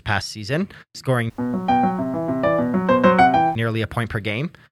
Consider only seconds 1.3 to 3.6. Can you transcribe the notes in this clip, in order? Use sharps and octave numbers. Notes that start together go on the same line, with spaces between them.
B2
F#3
B2 G5
F#3
C3
E3
C3
E3 D5
B2
F#3
B2 C5
F#3 C5
C3 F#5
E3 G5